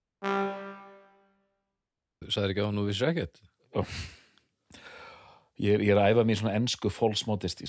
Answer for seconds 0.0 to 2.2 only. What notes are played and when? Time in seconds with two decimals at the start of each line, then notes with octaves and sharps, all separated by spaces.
0.23 G3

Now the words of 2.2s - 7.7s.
sagði ekki á nú vissi ekkert? Ég ég er að æfa mér svona ensku false modesty